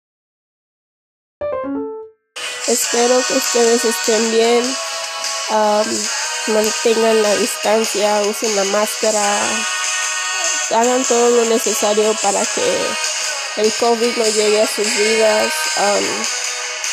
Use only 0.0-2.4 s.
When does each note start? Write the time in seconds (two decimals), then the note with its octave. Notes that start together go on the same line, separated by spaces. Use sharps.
1.41 D5
1.52 C5
1.64 C#4
1.75 A4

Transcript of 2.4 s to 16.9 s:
Espero que ustedes estén bien, mantengan la distancia, usen la máscara, hagan todo lo necesario para que el COVID no llegue a sus vidas.